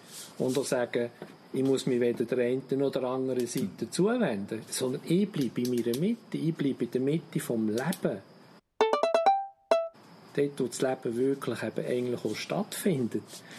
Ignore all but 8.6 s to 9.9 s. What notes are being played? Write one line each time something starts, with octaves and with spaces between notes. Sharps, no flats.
A4
D5
E5
E5
G5
E5